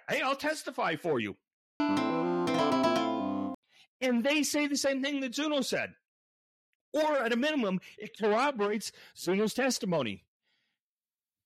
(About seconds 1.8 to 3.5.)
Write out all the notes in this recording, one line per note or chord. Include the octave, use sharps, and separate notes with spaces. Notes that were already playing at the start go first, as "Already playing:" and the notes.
Already playing: D4 E4
G2
A2 C4
E3
F3
E3 C4
D3 E4 F4
C3 E4
A#2 E4
A2 F4
G2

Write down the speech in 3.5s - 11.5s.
And they say the same thing that Zuno said. Or at a minimum, it corroborates Zuno's testimony.